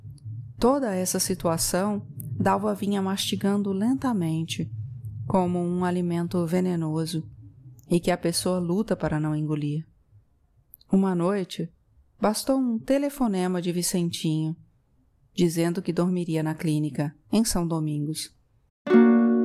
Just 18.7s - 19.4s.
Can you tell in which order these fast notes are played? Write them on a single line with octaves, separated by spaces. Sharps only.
D4 F#4 A#3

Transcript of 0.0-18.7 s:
Toda essa situação Dalva vinha mastigando lentamente, como um alimento venenoso e que a pessoa luta para não engolir. Uma noite, bastou um telefonema de Vicentinho, dizendo que dormiria na clínica, em São Domingos.